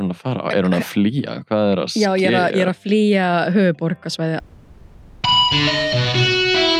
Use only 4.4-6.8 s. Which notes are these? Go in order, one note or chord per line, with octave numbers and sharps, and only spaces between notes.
B5
D3
D#5
B2
F#4
E4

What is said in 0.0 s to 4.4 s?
hún að fara? Er hún að flýja, hvað er að Já, ég er að, ég er að flýja höfuborgarsvæði